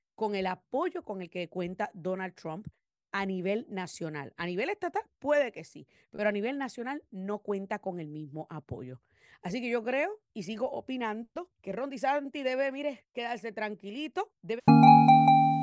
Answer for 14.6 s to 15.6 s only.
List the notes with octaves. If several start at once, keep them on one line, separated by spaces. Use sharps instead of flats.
D#3 A#3 C#4 G#5
G5
G#5
G5
G5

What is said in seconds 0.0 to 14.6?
con el apoyo con el que cuenta Donald Trump a nivel nacional. A nivel estatal puede que sí, pero a nivel nacional no cuenta con el mismo apoyo. Así que yo creo y sigo opinando que Ron DeSantis debe, mire, quedarse tranquilito, debe